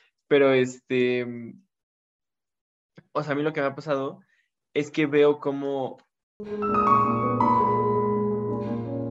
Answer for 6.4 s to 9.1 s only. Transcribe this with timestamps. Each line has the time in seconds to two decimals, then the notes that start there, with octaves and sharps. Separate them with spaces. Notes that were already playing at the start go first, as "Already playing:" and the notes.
Already playing: G#3
6.51 G#3
6.62 E6
6.69 A#2
6.74 D#6
6.86 A#2 C#6
7.04 A#2
7.23 B3
7.40 A#2 B5
7.59 G#3
7.76 G#3
7.95 G#3
8.12 A#2
8.31 G#3
8.49 A#2
8.67 A#2
8.85 C#4